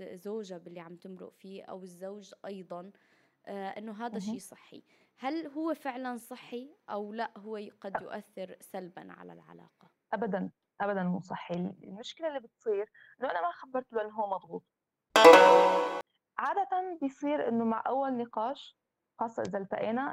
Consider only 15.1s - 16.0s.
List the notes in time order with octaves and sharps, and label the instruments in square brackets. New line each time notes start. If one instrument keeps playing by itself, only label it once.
[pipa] A3
E3
F#3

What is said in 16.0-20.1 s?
عادة بيصير إنه مع أول نقاش خاصة إذا التقينا